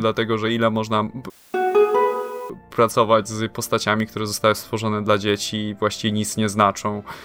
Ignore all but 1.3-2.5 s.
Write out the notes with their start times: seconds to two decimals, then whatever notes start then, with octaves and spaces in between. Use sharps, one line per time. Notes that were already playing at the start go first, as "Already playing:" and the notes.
1.54 F#4
1.75 G#4
1.94 B4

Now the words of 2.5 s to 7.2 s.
pracować z postaciami, które zostały stworzone dla dzieci i właściwie nic nie znaczą,